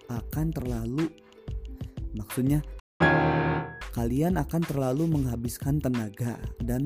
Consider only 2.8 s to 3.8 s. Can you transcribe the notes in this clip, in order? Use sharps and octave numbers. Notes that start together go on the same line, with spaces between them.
E1 D#2 D#3 C#4 F4 G#6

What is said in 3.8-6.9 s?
kalian akan terlalu menghabiskan tenaga dan